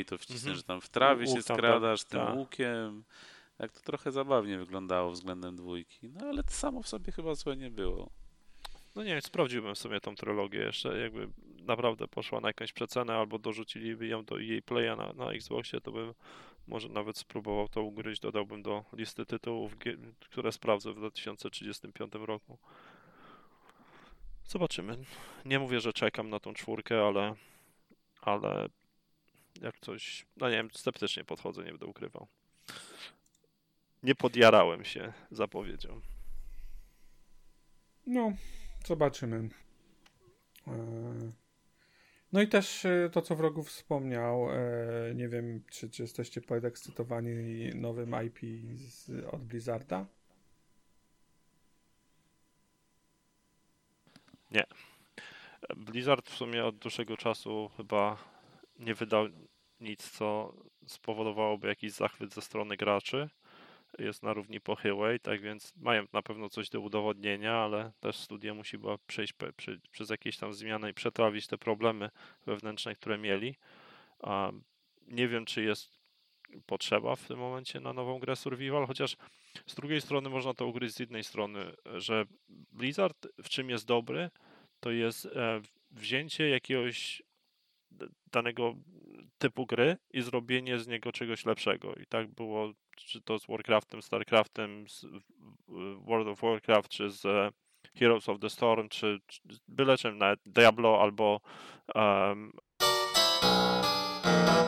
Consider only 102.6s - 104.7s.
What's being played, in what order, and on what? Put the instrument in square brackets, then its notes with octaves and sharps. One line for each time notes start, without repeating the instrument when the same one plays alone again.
[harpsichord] F#4 A#4 D5 F#5 A5 A#5
E4 C5 C#5 E5 F#5 A5
B1 C#4 G#4
D4 G#4
F2 A#2 D#3
G2 A#2 E3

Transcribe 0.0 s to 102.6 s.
to wcisnąć, mm -hmm. że tam w trawie się skradasz tym ta. łukiem. Tak to trochę zabawnie wyglądało względem dwójki, no ale to samo w sobie chyba złe nie było. No nie, sprawdziłbym sobie tą trylogię jeszcze, jakby naprawdę poszła na jakąś przecenę albo dorzucili ją do jej playa na, na Xboxie, to bym może nawet spróbował to ugryźć, dodałbym do listy tytułów, które sprawdzę w 2035 roku. Zobaczymy. Nie mówię, że czekam na tą czwórkę, ale, ale jak coś, no nie wiem, sceptycznie podchodzę, nie będę ukrywał. Nie podjarałem się zapowiedzią. No, zobaczymy. E, no i też e, to, co wrogów wspomniał, e, nie wiem, czy, czy jesteście podekscytowani nowym IP z, od Blizzarda? Nie. Blizzard w sumie od dłuższego czasu chyba nie wydał nic, co spowodowałoby jakiś zachwyt ze strony graczy. Jest na równi pochyłej, tak więc mają na pewno coś do udowodnienia, ale też studia musi była przejść przez jakieś tam zmiany i przetrawić te problemy wewnętrzne, które mieli. A nie wiem, czy jest potrzeba w tym momencie na nową grę Survival, chociaż z drugiej strony można to ugryźć z jednej strony, że Blizzard w czym jest dobry, to jest e, wzięcie jakiegoś danego typu gry i zrobienie z niego czegoś lepszego. I tak było, czy to z Warcraftem, Starcraftem, z World of Warcraft, czy z e, Heroes of the Storm, czy, czy byle czym, nawet Diablo albo um,